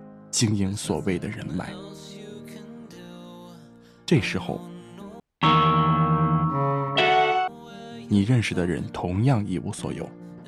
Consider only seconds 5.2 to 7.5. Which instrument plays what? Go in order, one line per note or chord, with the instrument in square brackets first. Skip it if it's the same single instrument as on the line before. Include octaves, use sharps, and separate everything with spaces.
[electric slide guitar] E2 D#3 A#3 [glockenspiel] A#5 C#6 E6
[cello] C#3
[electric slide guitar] F#4 A4 E5 [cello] F#5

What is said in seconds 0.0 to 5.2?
经营所谓的人脉。这时候，